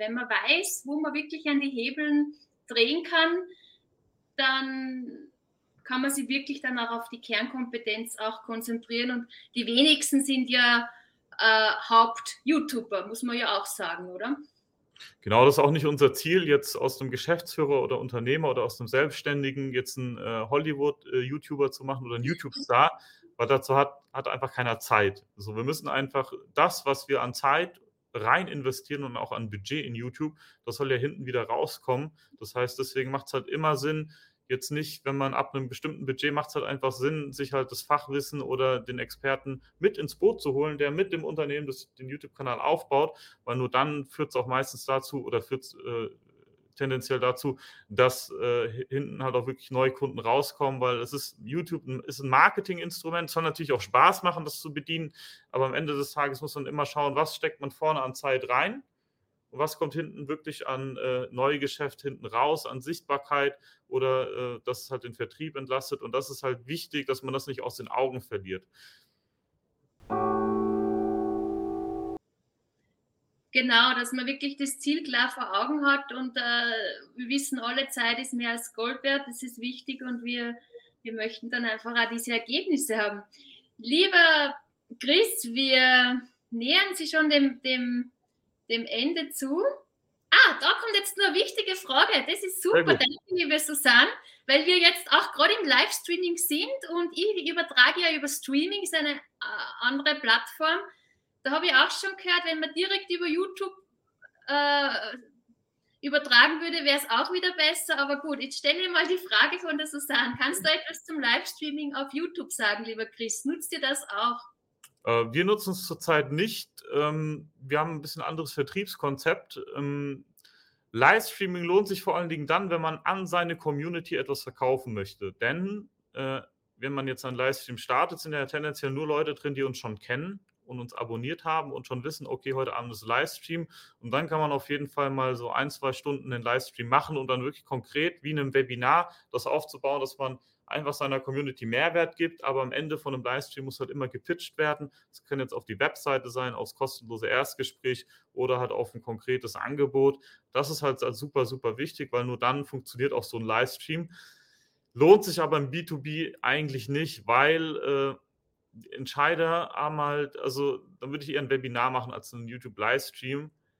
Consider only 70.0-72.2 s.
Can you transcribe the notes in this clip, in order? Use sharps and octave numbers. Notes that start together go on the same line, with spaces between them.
A2 F#4 G4